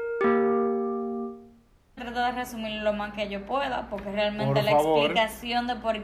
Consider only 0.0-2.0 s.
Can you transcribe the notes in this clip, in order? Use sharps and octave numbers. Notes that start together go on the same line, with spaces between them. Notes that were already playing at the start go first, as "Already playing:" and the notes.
Already playing: A#4
A#3 G4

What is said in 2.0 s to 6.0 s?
tratar de resumir lo más que yo pueda, porque realmente Por la favor. explicación de por